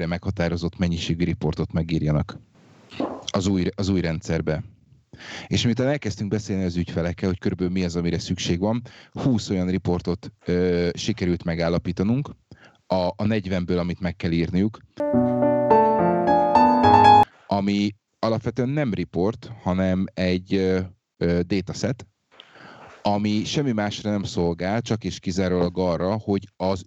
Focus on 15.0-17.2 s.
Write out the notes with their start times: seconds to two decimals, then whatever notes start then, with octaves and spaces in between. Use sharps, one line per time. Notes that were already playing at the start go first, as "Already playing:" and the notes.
Already playing: D4
15.13 B2
15.42 D4
15.70 A3 A5
15.99 F3
16.27 D4 G#5
16.55 B3 A5
16.83 G#2 G#5
16.94 A5
17.04 G#5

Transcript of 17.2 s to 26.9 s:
ami alapvetően nem report, hanem egy ö, dataset, ami semmi másra nem szolgál, csak és kizárólag arra, hogy az